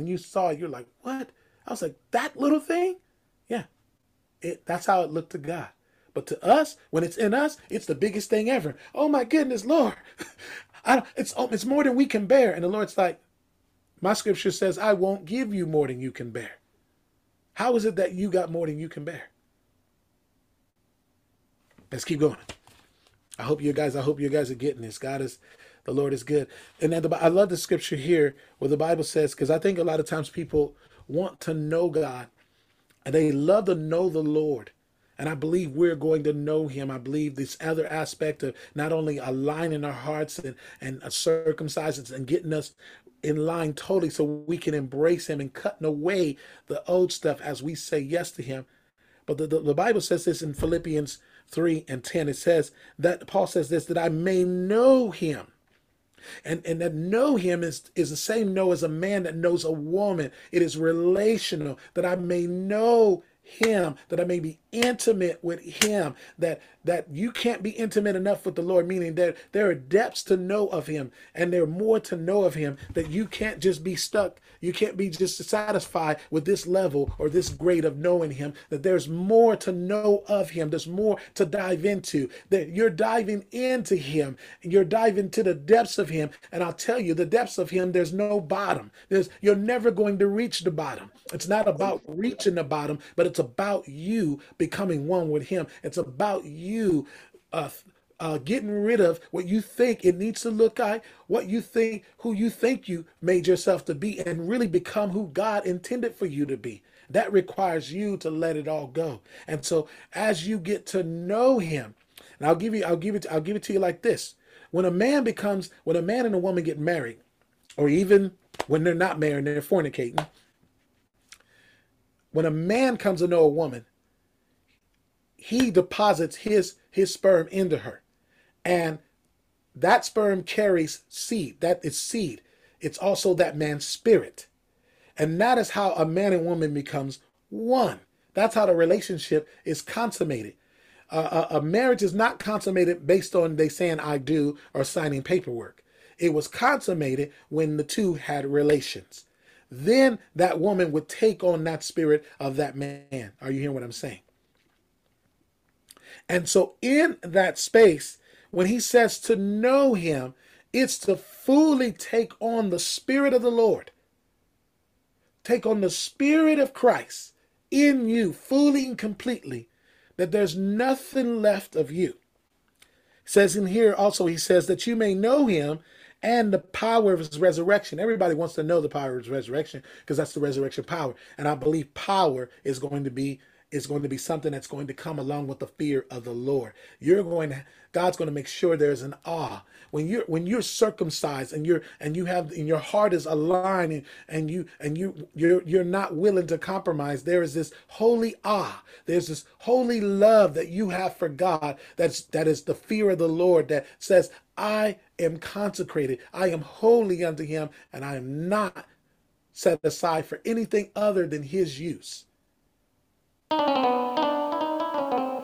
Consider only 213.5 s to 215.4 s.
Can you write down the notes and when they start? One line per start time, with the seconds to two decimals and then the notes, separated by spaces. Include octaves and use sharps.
213.51 D#4
213.59 D4
213.68 C#4
213.75 C4
213.83 B3
214.17 D#4
214.23 D4
214.52 E4
214.61 D#4
214.80 E4
214.94 D4
214.98 C#4
215.12 B3
215.18 C4